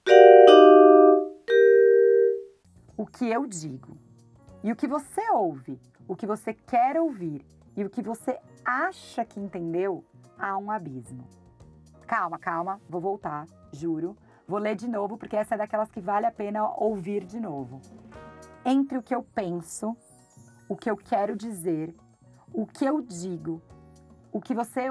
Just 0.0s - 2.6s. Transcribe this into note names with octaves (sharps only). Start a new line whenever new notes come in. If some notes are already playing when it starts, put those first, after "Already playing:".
F#4 G4 A#4 D5 F5 F#5
D#4 F#4 G4 D#5 F5 D6
G4 A#4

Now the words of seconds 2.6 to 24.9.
o que eu digo, e o que você ouve, o que você quer ouvir e o que você acha que entendeu, há um abismo. Calma, calma, vou voltar, juro. Vou ler de novo porque essa é daquelas que vale a pena ouvir de novo entre o que eu penso, o que eu quero dizer, o que eu digo, o que você